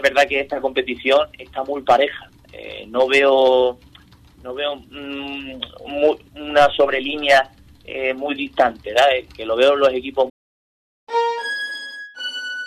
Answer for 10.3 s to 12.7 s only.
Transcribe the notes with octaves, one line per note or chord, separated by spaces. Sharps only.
A#4
G#6
F#6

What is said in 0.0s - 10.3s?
verdad que esta competición está muy pareja. Eh, no veo no veo mm, una sobrelínea muy distante, que lo veo en los equipos